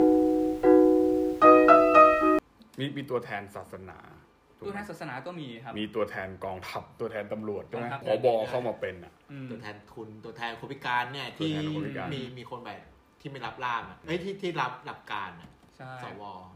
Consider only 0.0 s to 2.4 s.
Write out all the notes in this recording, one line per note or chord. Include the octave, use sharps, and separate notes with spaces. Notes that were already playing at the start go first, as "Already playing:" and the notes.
Already playing: D#4 F#4 B4 F#5
D#4 F#4 B4 F#5
D#4 F#4 B4 D#5 F#5 D#6
E5 E6
D#5 D#6
D#4 F#4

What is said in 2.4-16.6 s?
มีมีตัวแทนศาสนาถูกตัวไหแทมนศาสนาก็มีครับ มีตัวแทนกองทัพตัวแทนตำรวจใช่ไหมกองทัพผบเข้ามาเป็นอะอืมตัวแทนทุนตัวแทนคนพิการเนี่ยที่ตัวแทนคนพิการมีมีคนแบบที่ไม่รับร่างอะเอ้ยที่ที่รับหลักการอะใช่สว